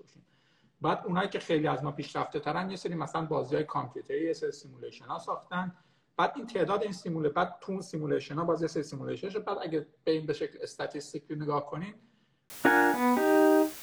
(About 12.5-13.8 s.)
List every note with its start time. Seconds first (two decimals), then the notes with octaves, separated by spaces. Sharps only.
12.65 D4 F4 A#4 F#5 G#5
12.94 B3
13.17 D#4 G4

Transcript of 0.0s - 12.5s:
باشیم. بعد اونایی که خیلی از ما پیشرفته ترن یه سری مثلا بازی های کامپیوتری یه سری simulation ها ساختن. بعد این تعداد این سیموله بعد تو اون simulation ها باز یه simulation بعد اگه به این به شکل statistic ی نگاه کنین